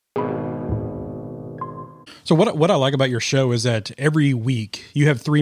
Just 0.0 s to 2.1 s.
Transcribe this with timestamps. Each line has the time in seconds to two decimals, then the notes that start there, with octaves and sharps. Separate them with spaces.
0.16 G#1 B2 G#4 B5
0.69 D2 A2
1.58 C6 G#6